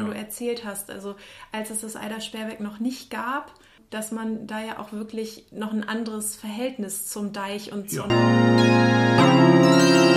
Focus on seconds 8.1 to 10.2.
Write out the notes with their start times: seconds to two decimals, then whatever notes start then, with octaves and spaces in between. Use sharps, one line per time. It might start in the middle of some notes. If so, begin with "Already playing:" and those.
Already playing: A#2 G#3 C4 F4 A#5
8.58 G#5
9.18 C#3 F3 C4 E4 A#5
9.63 E6
9.72 F6
9.79 G6
9.95 G6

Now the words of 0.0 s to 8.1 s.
du erzählt hast. Also als es das Eidersperrwerk noch nicht gab, dass man da ja auch wirklich noch ein anderes Verhältnis zum Deich und zur ja.